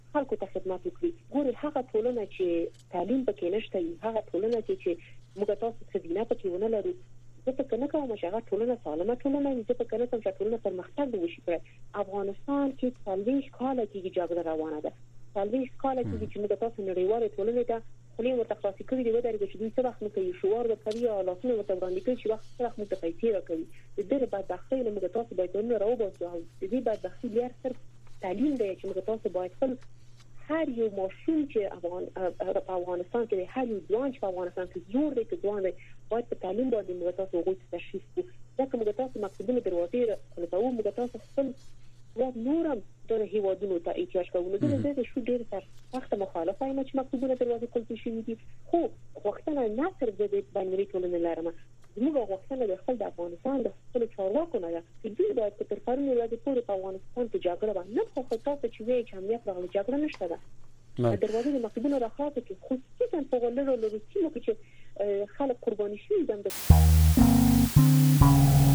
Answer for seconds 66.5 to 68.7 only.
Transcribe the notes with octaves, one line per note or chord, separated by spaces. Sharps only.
D#2
G1 A#3 C4
D3 C4
D#1 D2 C#3 C#4